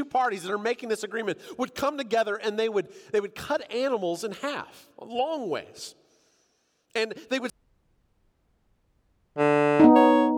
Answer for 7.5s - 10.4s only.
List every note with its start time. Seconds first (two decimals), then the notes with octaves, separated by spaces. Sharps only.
9.38 D3
9.80 B3 D#4
9.95 C#5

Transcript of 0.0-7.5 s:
parties that are making this agreement would come together and they would, they would cut animals in half, long ways. And they would